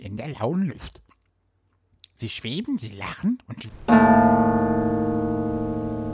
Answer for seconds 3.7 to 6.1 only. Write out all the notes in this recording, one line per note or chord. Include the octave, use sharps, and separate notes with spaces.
D#2 A2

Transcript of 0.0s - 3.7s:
in der lauen Luft. Sie schweben, sie lachen und